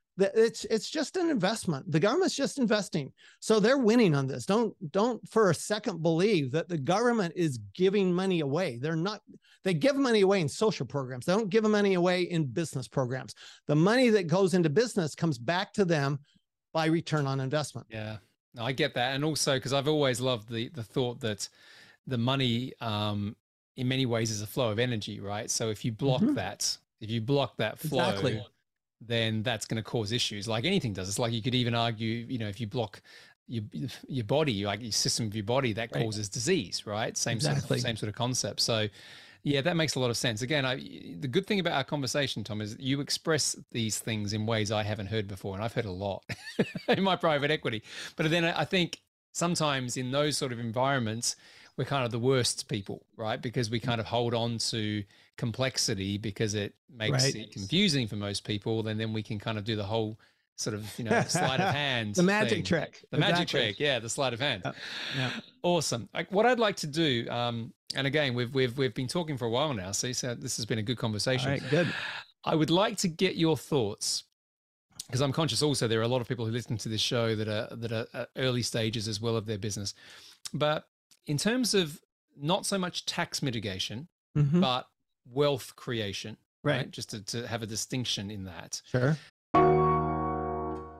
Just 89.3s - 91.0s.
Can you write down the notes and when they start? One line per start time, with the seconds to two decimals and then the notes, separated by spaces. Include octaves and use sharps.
89.54 D#2 D#4 F#4 F5 C#6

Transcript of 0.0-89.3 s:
it's it's just an investment. The government's just investing. So they're winning on this. Don't don't for a second believe that the government is giving money away. They're not they give money away in social programs. They don't give money away in business programs. The money that goes into business comes back to them by return on investment. Yeah. No, I get that. And also because I've always loved the the thought that the money um in many ways is a flow of energy, right? So if you block mm-hmm. that, if you block that flow, exactly then that's going to cause issues like anything does. It's like you could even argue, you know, if you block your your body, like your system of your body, that right. causes disease, right? Same exactly. sort of, same sort of concept. So, yeah, that makes a lot of sense. Again, I, the good thing about our conversation, Tom, is you express these things in ways I haven't heard before, and I've heard a lot in my private equity. But then I think sometimes in those sort of environments, we're kind of the worst people, right? Because we kind of hold on to complexity because it makes right. it confusing for most people. And then we can kind of do the whole sort of, you know, sleight of hand. the magic thing. trick. The exactly. magic trick. Yeah, the sleight of hand. Yeah. yeah. Awesome. Like, what I'd like to do, um, and again, we've we've we've been talking for a while now, so, so this has been a good conversation. All right, good. I would like to get your thoughts because I'm conscious also there are a lot of people who listen to this show that are that are early stages as well of their business. But in terms of not so much tax mitigation, mm-hmm. but wealth creation, right? right? Just to, to have a distinction in that. Sure.